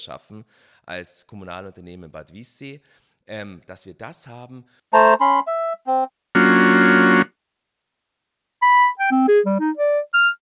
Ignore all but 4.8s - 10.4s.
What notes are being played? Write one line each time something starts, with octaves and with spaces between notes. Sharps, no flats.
A3 C5 A5 A#5
C#4 B5 C6
E5
C4
F#3 A#3 C#4 D4 F4 F#4
B5
G5
C4
G#4
G3
D#4
D5
F6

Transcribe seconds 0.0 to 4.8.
schaffen als Kommunalunternehmen in Bad Wiessee. Ähm, dass wir das haben